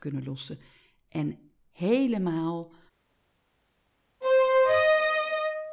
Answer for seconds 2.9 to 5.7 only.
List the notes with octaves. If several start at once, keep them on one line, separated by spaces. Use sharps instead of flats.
C5
D#5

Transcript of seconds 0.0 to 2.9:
kunnen lossen en helemaal